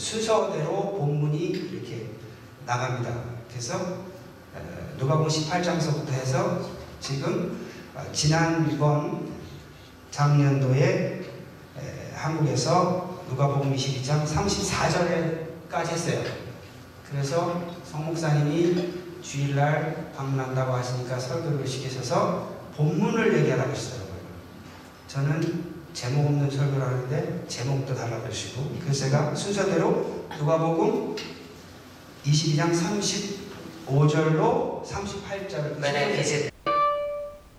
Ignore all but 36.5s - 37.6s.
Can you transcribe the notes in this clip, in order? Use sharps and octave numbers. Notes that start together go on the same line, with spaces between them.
D5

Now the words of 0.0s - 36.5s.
순서대로 본문이 이렇게 나갑니다. 그래서 에, 누가복음 18장서부터 해서 지금 어, 지난 이번 작년도에 에, 한국에서 누가복음 22장 34절에까지 했어요. 그래서 성 목사님이 주일날 방문한다고 하시니까 설교를 시키셔서 본문을 얘기하라고 하시더라고요. 저는 제목 없는 설교를 하는데 제목도 달라고 하시고 그래서 제가 순서대로 누가복음 22장 35절로 38절을 When I visit